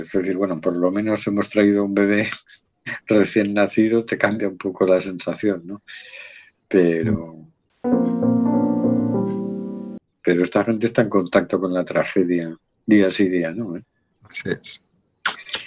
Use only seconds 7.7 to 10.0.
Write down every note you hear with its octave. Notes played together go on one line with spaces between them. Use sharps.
B3
F3 A#3 C4
F3
A#2 A#3 C4
A#2
D4
F3 B3 C#4
F3
A#2 A#3 C4
A#2
E3 G3
E3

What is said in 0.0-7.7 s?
Es decir, bueno, por lo menos hemos traído un bebé recién nacido, te cambia un poco la sensación, ¿no? Pero,